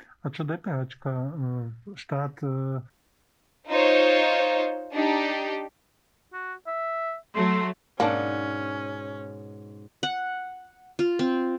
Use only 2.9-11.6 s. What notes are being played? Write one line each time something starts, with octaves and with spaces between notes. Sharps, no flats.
D#4 F4 C5 C#5
D4 D#4 G4
F#4
E5
F#3 A3 C6
G#2 B2 A#3 C#4 D4 F#5
F#5
F4
C4